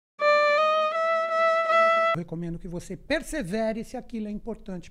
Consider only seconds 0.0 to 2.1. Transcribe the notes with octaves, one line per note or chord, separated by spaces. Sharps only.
D5
D#5
E5
E5
E5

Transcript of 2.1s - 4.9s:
recomendo que você persevere se aquilo é importante